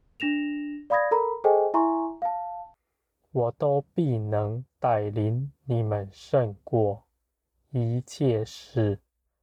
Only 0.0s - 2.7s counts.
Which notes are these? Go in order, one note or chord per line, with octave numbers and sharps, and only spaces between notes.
D4 A#6 E7 F7
D5 F5 B5 D#6 G#6 A#6
A4 A#4 A#5 B5
G#4 A4 C5 D#5 G5 G#5
E4 E5 G#5 A#5 C6 C#6
F5 A5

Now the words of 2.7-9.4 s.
我都必能带领你们胜过一切事，